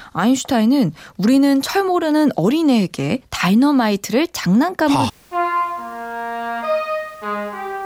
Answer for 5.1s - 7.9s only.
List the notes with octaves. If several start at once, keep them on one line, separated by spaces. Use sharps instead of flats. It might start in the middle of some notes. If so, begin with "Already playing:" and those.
F4
A#3
D#5
G#3
G4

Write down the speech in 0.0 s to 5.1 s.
아인슈타인은 우리는 철 모르는 어린애에게 다이너마이트를 장난감으로 하하.